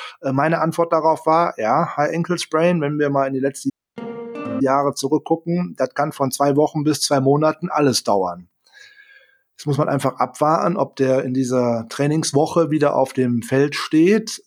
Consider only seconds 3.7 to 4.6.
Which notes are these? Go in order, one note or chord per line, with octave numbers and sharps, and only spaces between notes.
A#3
D4
A2 C4